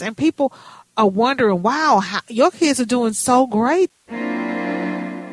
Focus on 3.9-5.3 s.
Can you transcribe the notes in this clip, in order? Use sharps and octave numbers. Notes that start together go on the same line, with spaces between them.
F#3 A#3 C4 D4 E4 F4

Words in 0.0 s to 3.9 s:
And people are wondering, wow, how, your kids are doing so great.